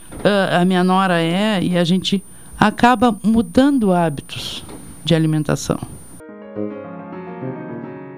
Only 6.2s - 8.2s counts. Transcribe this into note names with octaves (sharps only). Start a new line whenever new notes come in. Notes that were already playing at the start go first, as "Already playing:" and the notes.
Already playing: D#4 A#4
G#3
C#5
G#2 G#3
C#4
F3
F3
F#3
A#3
C3 D#3
D#4
A#2 C#3
F#3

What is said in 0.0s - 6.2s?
ah, a minha nora é, e a gente acaba mudando hábitos de alimentação.